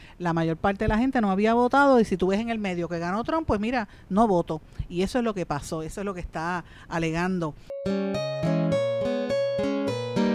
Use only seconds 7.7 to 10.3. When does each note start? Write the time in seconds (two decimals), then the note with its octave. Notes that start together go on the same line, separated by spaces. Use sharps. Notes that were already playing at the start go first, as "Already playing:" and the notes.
Already playing: C#5
7.86 G3 C#4
8.14 C#3 D#5
8.43 E3 G#3 C#4
8.72 A#2 C#5
9.01 G#3 B3
9.29 B2 C#5
9.59 G#3 C#4
9.87 A#2 B4
10.16 G3 A#3 D#4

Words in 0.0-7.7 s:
la mayor parte de la gente no había votado y si tú ves en el medio que ganó Trump, pues mira, no voto. Y eso es lo que pasó, eso es lo que está alegando